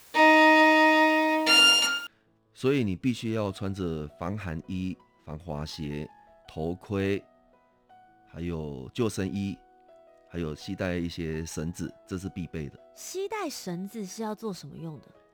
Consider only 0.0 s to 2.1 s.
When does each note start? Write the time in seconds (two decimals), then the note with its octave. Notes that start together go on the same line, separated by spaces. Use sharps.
0.14 D#4
1.46 F6